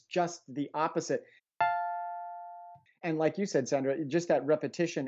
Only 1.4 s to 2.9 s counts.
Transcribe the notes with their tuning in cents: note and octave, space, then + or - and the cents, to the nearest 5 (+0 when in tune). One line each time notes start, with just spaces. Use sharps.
F5 +0 A5 -5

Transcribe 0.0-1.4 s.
just the opposite.